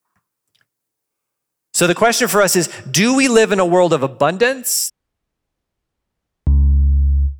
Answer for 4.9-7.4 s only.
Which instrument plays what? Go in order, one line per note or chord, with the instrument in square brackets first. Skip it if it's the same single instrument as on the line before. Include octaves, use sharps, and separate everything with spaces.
[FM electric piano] C#2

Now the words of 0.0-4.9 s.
So the question for us is do we live in a world of abundance